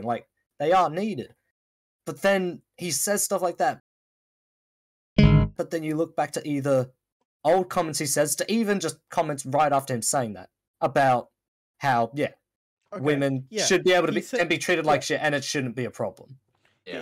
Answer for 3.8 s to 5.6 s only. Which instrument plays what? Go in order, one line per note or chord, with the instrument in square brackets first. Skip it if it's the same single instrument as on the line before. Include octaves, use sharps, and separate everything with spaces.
[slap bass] G#1 G#3 [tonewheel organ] D3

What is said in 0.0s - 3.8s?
Like they are needed. But then he says stuff like that.